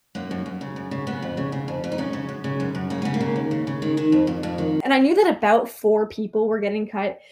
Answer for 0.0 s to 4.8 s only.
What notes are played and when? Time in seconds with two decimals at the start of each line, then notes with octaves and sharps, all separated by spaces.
0.15 F#2 A#3
0.31 F#2
0.46 F#2
0.61 C#3
0.76 F#2
0.91 C#3
1.07 C#3 B3
1.22 F2
1.37 C#3
1.52 C#3
1.68 F2
1.84 F2
1.92 D#4
1.98 F#2 C#4
2.13 C#3
2.29 F#2
2.44 C#3
2.60 F#2
2.75 F#2
2.90 C#3 A#3
3.02 C#3 B3
3.14 A#3
3.20 C#3
3.36 D#2
3.51 C#3
3.67 C#3
3.82 D#3
3.97 D#3
4.12 F2
4.27 F2
4.43 F2
4.58 D#3